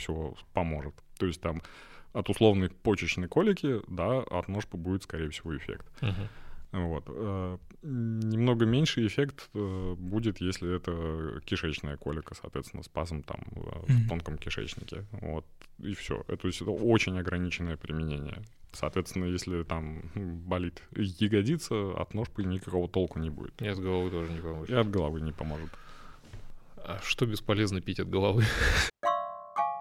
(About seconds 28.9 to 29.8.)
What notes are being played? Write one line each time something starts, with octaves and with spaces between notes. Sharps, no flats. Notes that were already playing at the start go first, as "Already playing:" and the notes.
D5 E5 F5 C6 C#6 E6
F5 G#5 C#6 D6